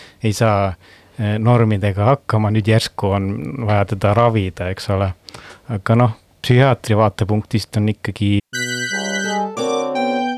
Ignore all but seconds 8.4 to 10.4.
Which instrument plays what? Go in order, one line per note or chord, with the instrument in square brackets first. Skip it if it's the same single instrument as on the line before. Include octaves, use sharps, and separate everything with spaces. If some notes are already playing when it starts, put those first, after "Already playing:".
[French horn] B2 [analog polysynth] F#6 G6 B6
[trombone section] C#2 [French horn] G3
[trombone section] G#3 G#4 [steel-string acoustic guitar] A4
[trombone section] D3 [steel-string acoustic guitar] C4 F#4 C#5 [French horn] A#4 [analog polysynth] D6
[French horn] B3 [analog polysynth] G5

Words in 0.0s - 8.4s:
ei saa eh, normidega hakkama, nüüd järsku on vaja teda ravida, eks ole. aga noh, psühhiaatri vaatepunktist on ikkagi